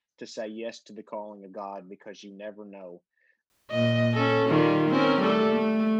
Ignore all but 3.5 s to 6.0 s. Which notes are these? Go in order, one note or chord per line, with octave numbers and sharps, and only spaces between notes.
A#2 D#5
C#4 A4
D#3 G3 F4
C4 C#4 A#4
G3 A3 A4
A3